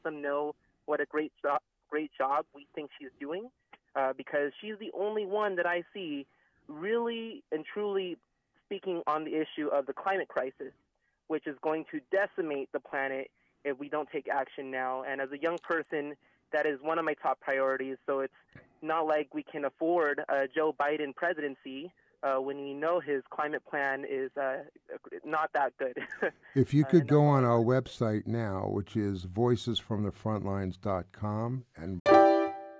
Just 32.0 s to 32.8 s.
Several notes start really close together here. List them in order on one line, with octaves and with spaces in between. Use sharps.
D5 G4 E4 G5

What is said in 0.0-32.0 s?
them know what a great job, great job we think she's doing uh, because she's the only one that I see really and truly speaking on the issue of the climate crisis, which is going to decimate the planet if we don't take action now. And as a young person, that is one of my top priorities. So it's not like we can afford a Joe Biden presidency uh, when we know his climate plan is uh, not that good. if you could go on our website now, which is voicesfromthefrontlines.com, and